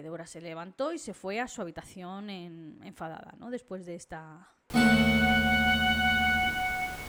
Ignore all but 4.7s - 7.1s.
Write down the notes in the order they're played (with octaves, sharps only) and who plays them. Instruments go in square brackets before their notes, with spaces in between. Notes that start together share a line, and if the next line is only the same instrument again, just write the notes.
[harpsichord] D#2 A3 A5 [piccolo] F#5